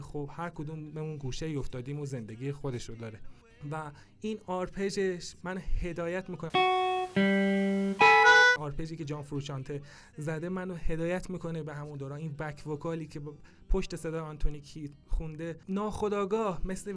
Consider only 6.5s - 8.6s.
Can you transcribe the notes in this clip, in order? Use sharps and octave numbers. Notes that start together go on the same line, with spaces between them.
F#4
G3
A4 G#5 B5
B4